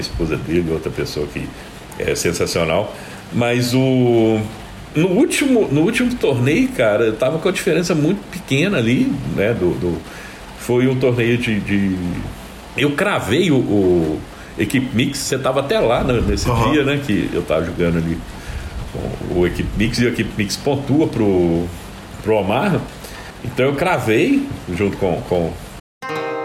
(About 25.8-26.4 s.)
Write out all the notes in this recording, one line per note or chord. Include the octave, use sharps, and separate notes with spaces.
C4
D#3
C3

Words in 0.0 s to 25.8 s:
esposa dele, outra pessoa que é sensacional. Mas o. No último, no último torneio, cara, eu tava com a diferença muito pequena ali, né? Do, do foi um torneio de, de. Eu cravei o, o Equipe Mix, você estava até lá né, nesse uhum. dia, né? Que eu estava jogando ali com o Equipe Mix e o Equipe Mix pontua pro, pro Omar. Então eu cravei junto com, com,